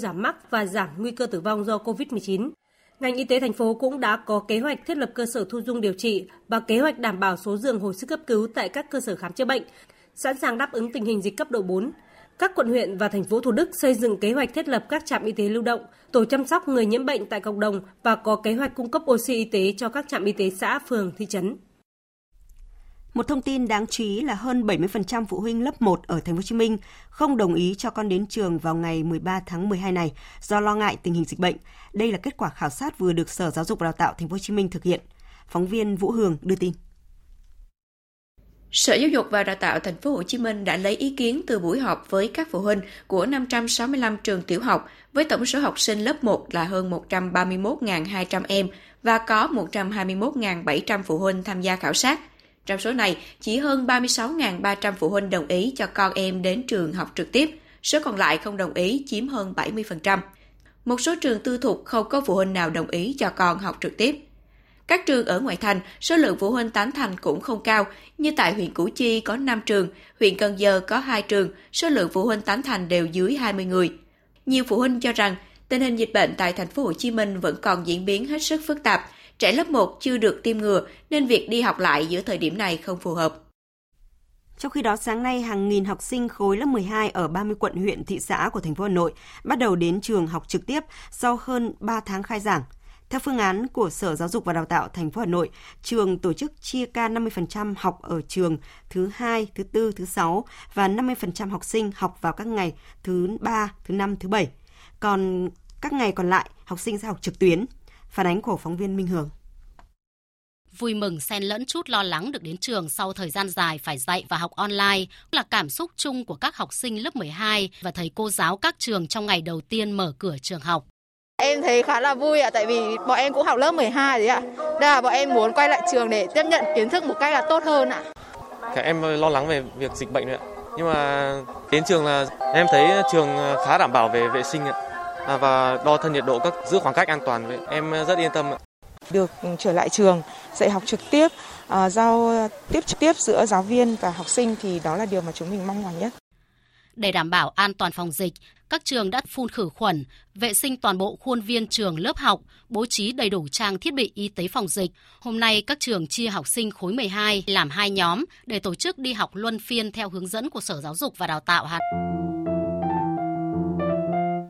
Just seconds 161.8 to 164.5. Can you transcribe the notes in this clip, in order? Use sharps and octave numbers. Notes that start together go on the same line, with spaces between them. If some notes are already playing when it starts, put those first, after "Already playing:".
Already playing: F5
F2
E3
E3
F2 E5
F2
E3 G5
A5
E3 G5
E3 F5
E3
F2
E3
D5
F3 E5
F3
F5